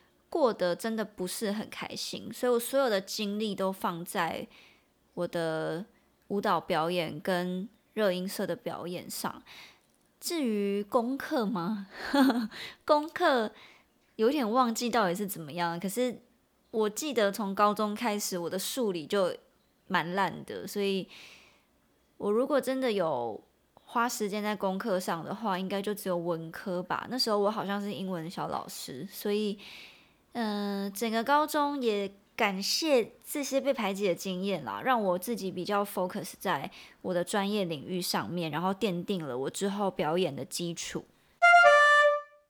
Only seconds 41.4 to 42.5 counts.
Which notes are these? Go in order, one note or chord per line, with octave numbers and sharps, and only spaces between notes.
F5
F5
D5